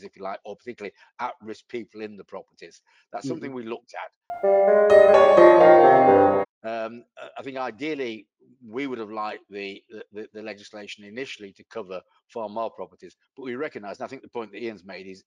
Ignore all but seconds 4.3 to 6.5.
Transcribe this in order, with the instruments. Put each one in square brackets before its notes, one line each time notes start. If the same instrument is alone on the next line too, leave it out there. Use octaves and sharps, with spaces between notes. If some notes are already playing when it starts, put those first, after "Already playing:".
Already playing: [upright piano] F5
[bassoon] G3
G#3
[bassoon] G3 [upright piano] D#5
[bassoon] G#3
[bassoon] G3 [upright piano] C#5
[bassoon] F3 [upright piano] D#5
[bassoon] D#3 [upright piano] F5
[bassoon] C3
G2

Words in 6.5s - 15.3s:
Um, I think ideally we would have liked the, the, the legislation initially to cover far more properties, but we recognise, and I think the point that Ian's made is,